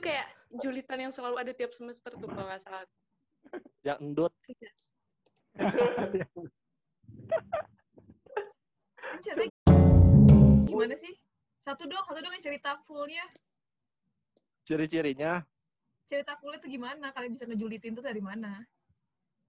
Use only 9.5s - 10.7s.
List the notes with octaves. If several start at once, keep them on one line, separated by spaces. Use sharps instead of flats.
F2 D3 F#3
A#1 F#2
C#3 G#3
D2 C3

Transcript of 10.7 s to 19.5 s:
gimana sih? Satu dong, satu dong yang cerita fullnya. Ciri-cirinya Cerita fullnya itu gimana? Kalian bisa ngejulitin tuh dari mana?